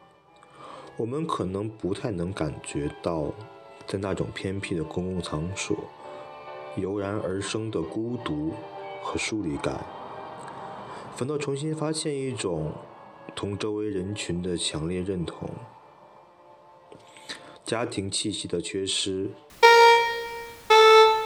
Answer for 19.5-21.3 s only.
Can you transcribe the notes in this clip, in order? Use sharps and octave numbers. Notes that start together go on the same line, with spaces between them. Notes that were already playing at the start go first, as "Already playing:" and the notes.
A#4
A4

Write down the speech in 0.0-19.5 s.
我们可能不太能感觉到，在那种偏僻的公共场所油然而生的孤独和疏离感，反倒重新发现一种同周围人群的强烈认同。家庭气息的缺失，